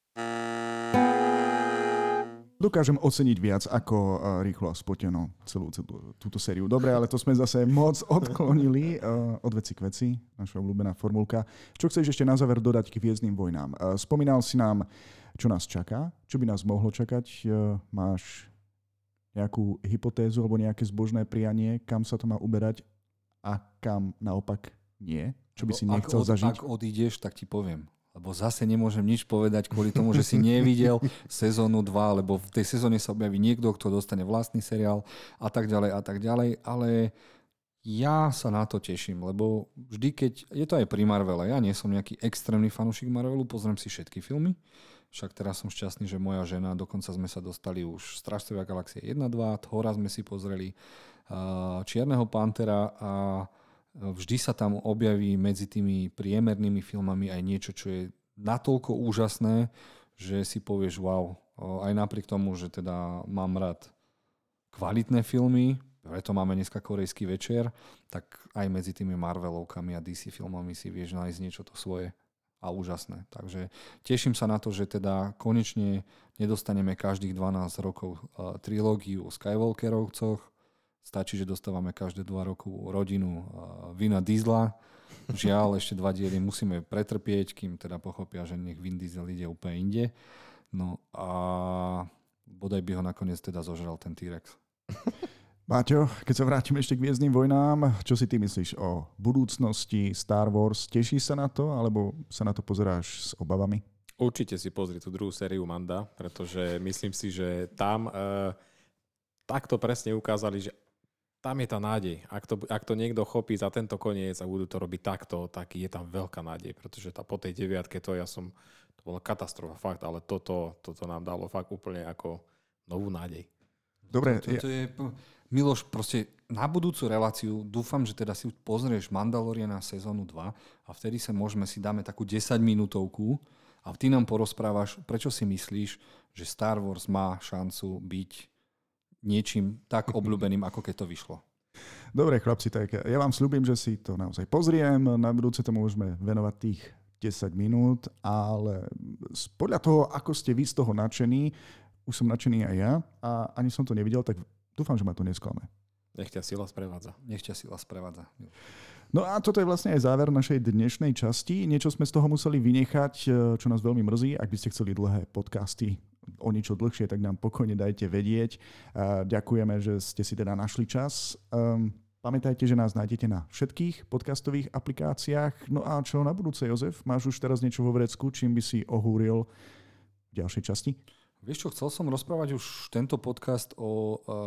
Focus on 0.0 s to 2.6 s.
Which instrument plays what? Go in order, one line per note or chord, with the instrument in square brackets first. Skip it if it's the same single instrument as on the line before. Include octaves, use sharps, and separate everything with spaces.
[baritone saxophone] A#2
[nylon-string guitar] B3 [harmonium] G#4 G5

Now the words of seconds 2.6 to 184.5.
dokážem oceniť viac ako uh, rýchlo a spoteno celú, celú túto sériu. Dobre, ale to sme zase moc odklonili uh, od veci k veci, naša obľúbená formulka. Čo chceš ešte na záver dodať k Viezdným vojnám? Uh, spomínal si nám, čo nás čaká, čo by nás mohlo čakať. Uh, máš nejakú hypotézu alebo nejaké zbožné prianie, kam sa to má uberať a kam naopak nie? Čo by si nechcel ak od, zažiť? Ak odídeš, tak ti poviem lebo zase nemôžem nič povedať kvôli tomu, že si nevidel sezónu 2, lebo v tej sezóne sa objaví niekto, kto dostane vlastný seriál a tak ďalej a tak ďalej, ale ja sa na to teším, lebo vždy, keď, je to aj pri Marvele, ja nie som nejaký extrémny fanúšik Marvelu, pozriem si všetky filmy, však teraz som šťastný, že moja žena, dokonca sme sa dostali už Straštovia galaxie 1, 2, Thora sme si pozreli, Čierneho Pantera a vždy sa tam objaví medzi tými priemernými filmami aj niečo, čo je natoľko úžasné, že si povieš wow. Aj napriek tomu, že teda mám rád kvalitné filmy, preto máme dneska korejský večer, tak aj medzi tými Marvelovkami a DC filmami si vieš nájsť niečo to svoje a úžasné. Takže teším sa na to, že teda konečne nedostaneme každých 12 rokov trilógiu o Skywalkerovcoch, Stačí, že dostávame každé dva roku rodinu Vina Diesla. Žiaľ, ešte dva diely musíme pretrpieť, kým teda pochopia, že nech Vin Diesel ide úplne inde. No a bodaj by ho nakoniec teda zožral ten T-Rex. Máťo, keď sa vrátim ešte k Viezdným vojnám, čo si ty myslíš o budúcnosti Star Wars? Teší sa na to, alebo sa na to pozeráš s obavami? Určite si pozri tú druhú sériu Manda, pretože myslím si, že tam e, takto presne ukázali, že tam je tá nádej. Ak to, ak to niekto chopí za tento koniec a budú to robiť takto, tak je tam veľká nádej, pretože tá, po tej deviatke to ja som, to bola katastrofa, fakt, ale toto, toto nám dalo fakt úplne ako novú nádej. Dobre. To, to, to je, Miloš, proste na budúcu reláciu dúfam, že teda si pozrieš Mandaloriana sezónu 2 a vtedy sa môžeme si dáme takú 10 minútovku a ty nám porozprávaš, prečo si myslíš, že Star Wars má šancu byť niečím tak obľúbeným, ako keď to vyšlo. Dobre, chlapci, tak ja vám slúbim, že si to naozaj pozriem. Na budúce to môžeme venovať tých 10 minút, ale podľa toho, ako ste vy z toho nadšení, už som nadšený aj ja a ani som to nevidel, tak dúfam, že ma to nesklame. Nech ťa sila sprevádza. Nech ťa sila sprevádza. No a toto je vlastne aj záver našej dnešnej časti. Niečo sme z toho museli vynechať, čo nás veľmi mrzí. Ak by ste chceli dlhé podcasty o niečo dlhšie, tak nám pokojne dajte vedieť. Ďakujeme, že ste si teda našli čas. Ehm, pamätajte, že nás nájdete na všetkých podcastových aplikáciách. No a čo na budúce, Jozef? Máš už teraz niečo vo vrecku, čím by si ohúril v ďalšej časti? Vieš čo, chcel som rozprávať už tento podcast o uh,